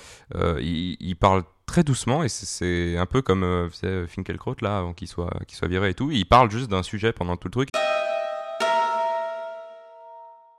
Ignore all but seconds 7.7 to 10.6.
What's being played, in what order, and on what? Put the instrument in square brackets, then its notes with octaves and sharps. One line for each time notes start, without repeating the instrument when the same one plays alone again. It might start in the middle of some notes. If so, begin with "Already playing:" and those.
[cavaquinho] D#5 E5 G5
A#4 E5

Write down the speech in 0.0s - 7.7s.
Euh, il, il parle très doucement et c'est- un peu comme euh, Finkielkraut là avant qu'il soit qu'il soit viré et tout. Il parle juste d'un sujet pendant tout le truc.